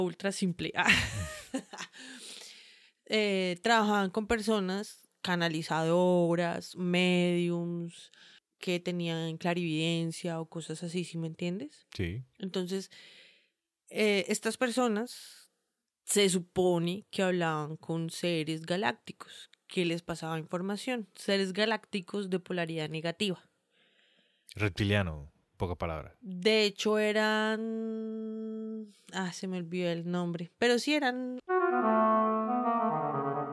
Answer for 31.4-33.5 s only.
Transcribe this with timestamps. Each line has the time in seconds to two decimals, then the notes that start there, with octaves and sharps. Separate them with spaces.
31.49 F#4
31.60 F4
31.71 B3
31.82 A3
32.47 B3
32.64 A#3
32.80 A3
32.90 D#3
33.01 D3
33.12 C#3
33.23 C#3
33.34 D3